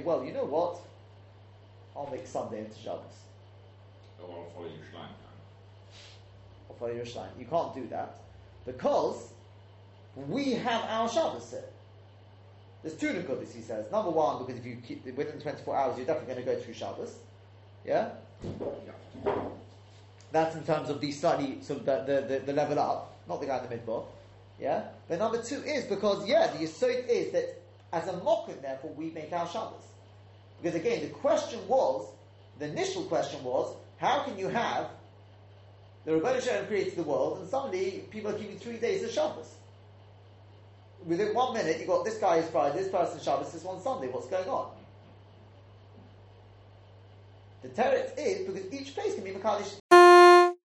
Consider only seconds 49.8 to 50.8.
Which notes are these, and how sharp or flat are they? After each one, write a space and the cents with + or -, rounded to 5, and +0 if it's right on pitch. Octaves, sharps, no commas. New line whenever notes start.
F4 +20